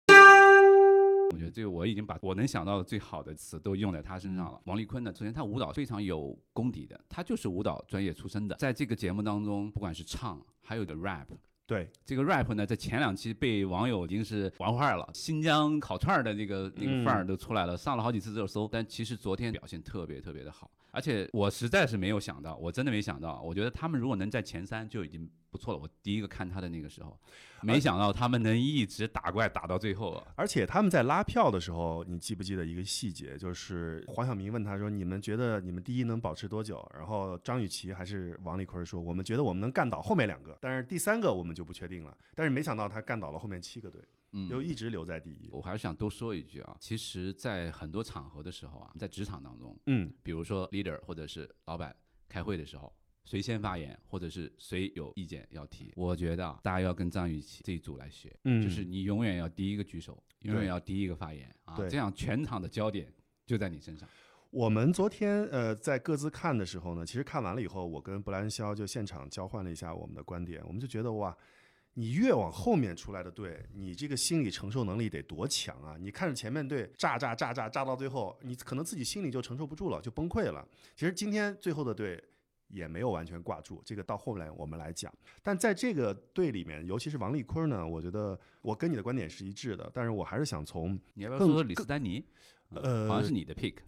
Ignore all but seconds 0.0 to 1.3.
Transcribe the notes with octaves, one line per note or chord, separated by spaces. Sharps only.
G4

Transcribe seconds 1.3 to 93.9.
我觉得这个我已经把我能想到的最好的词都用在他身上了。王丽坤呢，首先他。舞蹈非常有功底的，他就是舞蹈专业出身的，在这个节目当中，不管是唱，还有的 rap，对，这个 rap 呢，在前两期被网友已经是玩坏了，新疆烤串儿的那个那个范儿都出来了，上了好几次热搜。但其实昨天表现特别特别的好，而且我实在是没有想到，我真的没想到，我觉得他们如果能在前三就已经不错了。我第一个看他的那个时候，没想到他们能一直打怪打到最后啊！而且他们在拉票的时候，你记不记得一个细节？就是黄晓明问他说：“你们觉得你们第一能保持多久？”然后张雨绮还是王丽坤说：“我们觉得我们能干倒后面两个，但是第三个我们就不确定了。”但是没想到他干倒了后面七个队，嗯就一直留在第一。我还是想多说一句啊，其实，在很多场合的时候啊，在职场当中，嗯，比如说 leader 或者是老板 开会的时候，谁先发言，或者是谁有意见要提，我觉得啊，大家要跟张雨绮这一组来学，嗯就是你永远要第一个举手，永远要第一个发言啊，这样全场的焦点就在你身上。我们昨天呃在各自看的时候呢，其实看完了以后，我跟布兰肖就现场交换了一下我们的观点，我们就觉得哇。你越往后面出来的队，你这个心理承受能力得多强啊！你看着前面队炸炸炸炸炸到最后，你可能自己心里就承受不住了，就崩溃了。其实今天最后的队也没有完全挂住，这个到后来我们来讲。但在这个队里面，尤其是王丽坤呢，我觉得我跟你的观点是一致的，但是我还是想从你要不要说说李斯丹尼？呃好像是你的 pick。